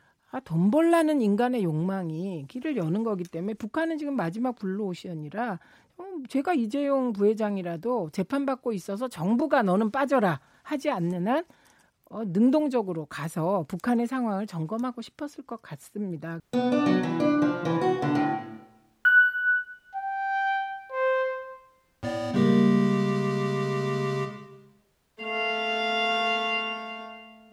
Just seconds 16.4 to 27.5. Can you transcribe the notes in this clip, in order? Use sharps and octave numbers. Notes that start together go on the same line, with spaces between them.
B3
D4
F#3
E3
D4
F3
E3
F#4
D3
A2
F#6
G5
C5
A2 B3 D5
C#3 G3 G#3 A#3 G4
A3 F5